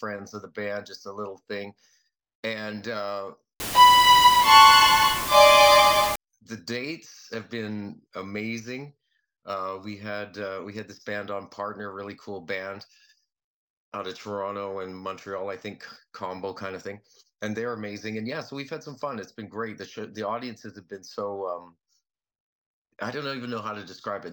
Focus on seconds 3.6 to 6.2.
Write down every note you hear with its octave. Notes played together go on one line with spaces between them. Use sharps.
B5
A5 C6 C#6 F#6
D5 D#5 G#5 C6 D6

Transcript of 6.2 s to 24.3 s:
the dates have been amazing. Uh, we had uh, we had this band on partner, really cool band out of Toronto and Montreal, I think combo kind of thing, and they're amazing. And yeah, so we've had some fun. It's been great. The show, the audiences have been so um, I don't even know how to describe it.